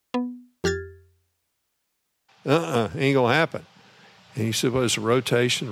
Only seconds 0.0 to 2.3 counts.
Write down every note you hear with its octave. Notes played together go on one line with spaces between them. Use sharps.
B3
F2 G4 F6 G#6 A6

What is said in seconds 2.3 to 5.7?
Uh-uh, ain't gonna happen. And he said, "Well, it's a rotation.